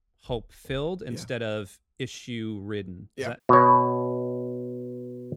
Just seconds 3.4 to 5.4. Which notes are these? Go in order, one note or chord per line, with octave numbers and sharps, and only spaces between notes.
B2 C#5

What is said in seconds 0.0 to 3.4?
hope filled instead of issue ridden Yeah.